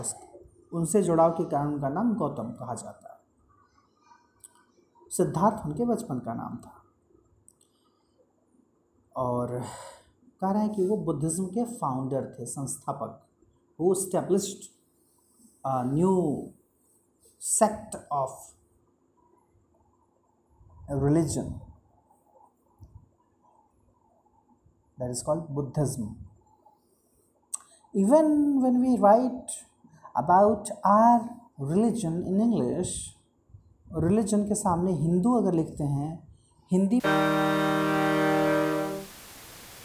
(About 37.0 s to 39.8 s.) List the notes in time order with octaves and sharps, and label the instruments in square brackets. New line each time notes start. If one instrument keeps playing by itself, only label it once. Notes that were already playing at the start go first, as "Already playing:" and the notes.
[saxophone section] D#3 G3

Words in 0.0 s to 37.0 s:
उसके उनसे जुड़ाव के कारण उनका नाम गौतम कहा जाता है। सिद्धार्थ उनके बचपन का नाम था। और कह रहे हैं कि वो बुद्धिज़्म के फाउंडर थे, संस्थापक। वो established new sect of religion that is called Buddhism even when we write about our religion in English religion के सामने हिंदू अगर लिखते हैं, हिंदी